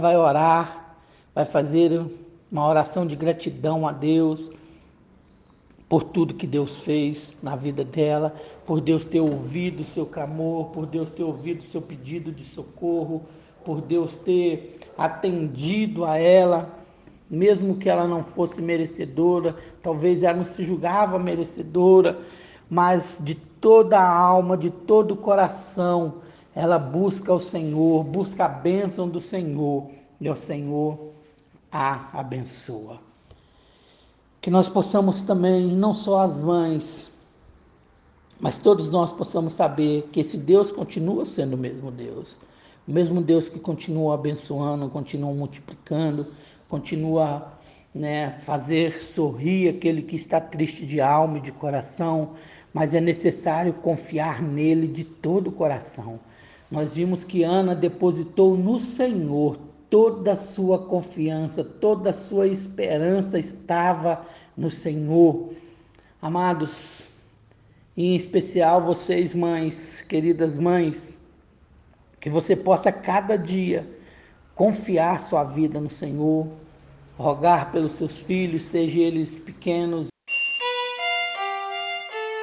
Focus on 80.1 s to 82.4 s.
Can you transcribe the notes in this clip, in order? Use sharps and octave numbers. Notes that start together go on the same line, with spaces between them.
F7
B4
F5
G4
F5
A4